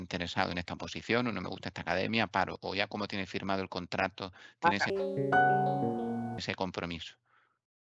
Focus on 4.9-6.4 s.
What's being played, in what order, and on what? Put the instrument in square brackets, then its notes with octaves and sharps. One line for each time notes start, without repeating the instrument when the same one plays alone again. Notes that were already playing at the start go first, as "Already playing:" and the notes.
Already playing: [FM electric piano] G3
C#4
C#3
[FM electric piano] C#3 [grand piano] F#5 F#6
[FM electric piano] G3
C#4
A#2
A#3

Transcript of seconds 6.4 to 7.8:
ese compromiso.